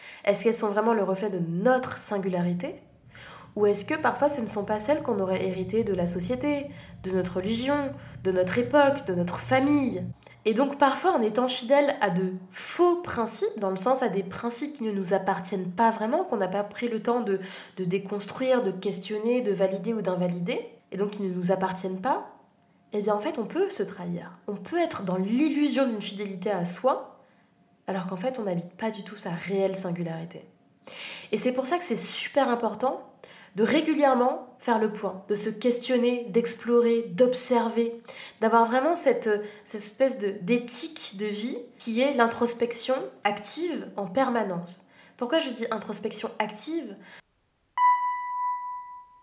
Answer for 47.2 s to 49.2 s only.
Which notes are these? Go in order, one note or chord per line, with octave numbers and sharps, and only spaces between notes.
B5